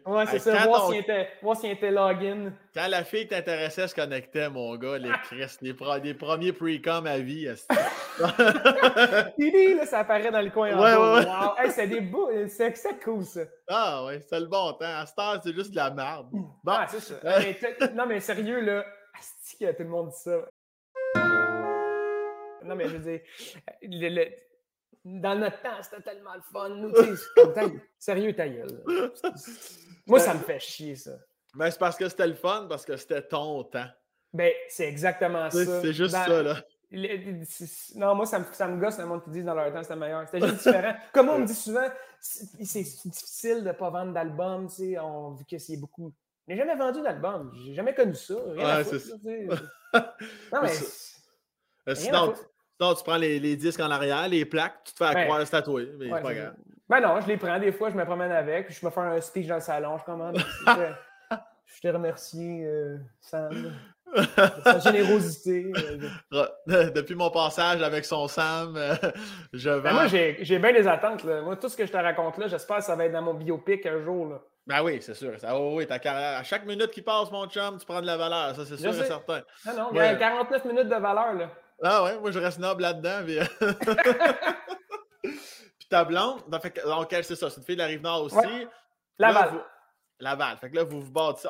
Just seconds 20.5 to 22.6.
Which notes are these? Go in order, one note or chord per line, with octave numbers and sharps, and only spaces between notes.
C5
D#4 F4
A2
G#4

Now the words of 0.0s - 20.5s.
Ouais, c'est ça. Moi, s'il était, était login. Quand la fille t'intéressait, se connectait, mon gars, les Chris, les, premiers pre-com à vie. Tidi, là, ça apparaît dans le coin ouais, en ouais, wow. hey, c'est des beaux. C'est cool, ça. Ah ouais, c'est le bon temps. À cette heure, c'est juste de la merde. Bon. Ah, c'est ça. non, mais sérieux, là. Asti, tout le monde dit ça.